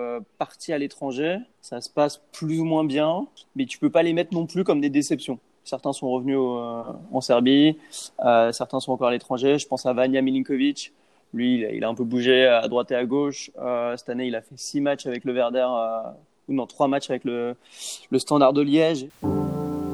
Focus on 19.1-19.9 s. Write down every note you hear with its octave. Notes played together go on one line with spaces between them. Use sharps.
F2 D3 G3